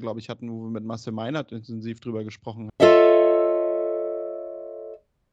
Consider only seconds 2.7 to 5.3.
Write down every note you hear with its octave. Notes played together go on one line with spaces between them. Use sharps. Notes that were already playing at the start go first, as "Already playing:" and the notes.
F4 A4 C#5 D#5 E5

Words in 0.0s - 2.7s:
glaube ich, hatten, wo wir mit Marcel Meinert intensiv drüber gesprochen